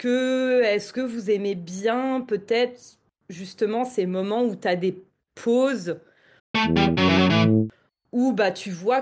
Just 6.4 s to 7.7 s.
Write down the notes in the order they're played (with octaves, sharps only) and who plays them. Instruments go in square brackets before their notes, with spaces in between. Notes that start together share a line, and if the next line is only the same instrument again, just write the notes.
[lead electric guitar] A3
[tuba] E2
[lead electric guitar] G3
[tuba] F#2 [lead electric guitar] F#3
[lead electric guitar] E3
F#3
[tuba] A2 [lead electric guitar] E3